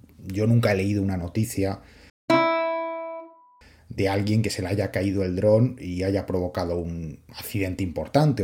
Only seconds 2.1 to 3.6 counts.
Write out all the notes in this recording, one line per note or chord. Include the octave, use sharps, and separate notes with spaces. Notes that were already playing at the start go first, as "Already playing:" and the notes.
E4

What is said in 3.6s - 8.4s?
de alguien que se le haya caído el dron y haya provocado un accidente importante